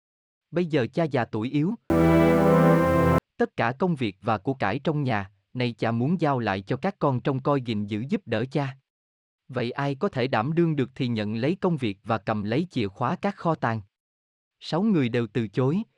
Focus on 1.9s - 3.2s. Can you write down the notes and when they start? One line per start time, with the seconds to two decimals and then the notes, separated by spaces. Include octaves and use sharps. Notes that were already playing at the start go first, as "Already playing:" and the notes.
Already playing: E2 E3 G3 E4
2.29 C4
2.76 F2 C3 E3